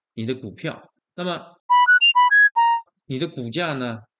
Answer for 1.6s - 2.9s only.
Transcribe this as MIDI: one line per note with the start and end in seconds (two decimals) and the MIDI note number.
1.70 1.86 83
1.87 1.97 90
2.01 2.10 101
2.15 2.28 83
2.31 2.47 92
2.56 2.74 82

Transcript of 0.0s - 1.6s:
你的股票。那么